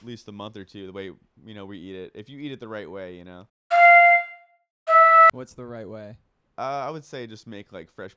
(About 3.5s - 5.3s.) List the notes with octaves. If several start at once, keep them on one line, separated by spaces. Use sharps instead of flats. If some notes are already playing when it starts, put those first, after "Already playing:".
F5
E5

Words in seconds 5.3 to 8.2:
What's the right way? uh, I would say just make like fresh